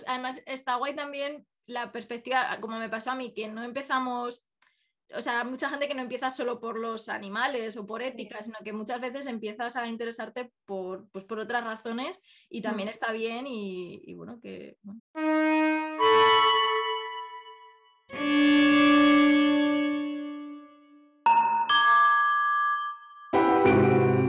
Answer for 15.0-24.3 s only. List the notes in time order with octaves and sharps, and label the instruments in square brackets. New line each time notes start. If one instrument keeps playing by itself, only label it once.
[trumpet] D#4
[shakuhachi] A4 [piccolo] B5 [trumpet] C#6
[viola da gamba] D4 C#5
[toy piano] A#5
[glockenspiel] D6 G#6 G7
[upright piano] E4 G4 B4 F#5 G5 B5
G#2 C3 F#4 D7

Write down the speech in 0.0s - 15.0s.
Además, está guay también la perspectiva, como me pasó a mí, que no empezamos o sea, mucha gente que no empieza solo por los animales o por ética, sino que muchas veces empiezas a interesarte por, pues, por otras razones y también mm. está bien y, bueno, que,